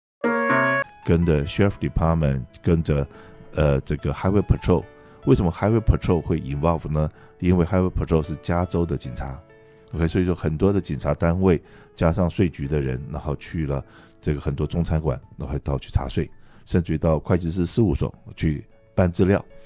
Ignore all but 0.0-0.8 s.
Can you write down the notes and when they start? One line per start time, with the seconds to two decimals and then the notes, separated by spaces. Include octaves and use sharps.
0.24 A#3 C#5
0.49 C3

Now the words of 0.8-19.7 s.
跟着 Sheriff Department 跟着 呃这个 Highway Patrol。为什么 Highway Patrol 会 involve 呢？因为 Highway Patrol 是加州的警察。OK，所以说很多的警察单位 加上税局的人，然后去了这个很多中餐馆，然后到去查税，甚至于到会计师事务所去办资料。